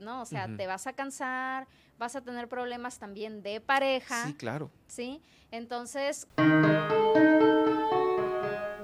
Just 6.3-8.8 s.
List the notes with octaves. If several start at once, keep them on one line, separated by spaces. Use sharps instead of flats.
D#3
G#3
A4
D#4
A4
A4
F#4
G#3
G#3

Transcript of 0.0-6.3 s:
¿no? O sea, te vas a cansar, vas a tener problemas también de pareja. Sí, claro. ¿sí? Entonces,